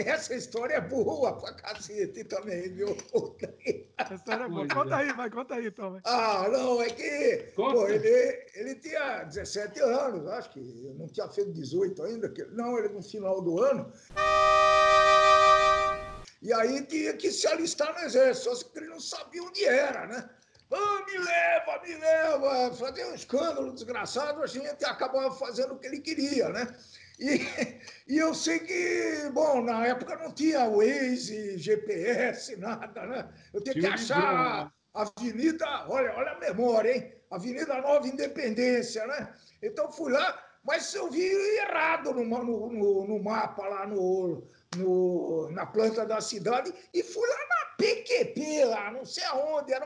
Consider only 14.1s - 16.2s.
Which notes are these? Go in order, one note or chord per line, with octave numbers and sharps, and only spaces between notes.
G4 D#5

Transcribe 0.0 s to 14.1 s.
Essa história é boa pra cacete também, viu? Essa história é boa. Conta aí, vai, conta aí, então. Ah, não, é que pô, ele, ele tinha 17 anos, acho que não tinha feito 18 ainda, que, não, ele no final do ano,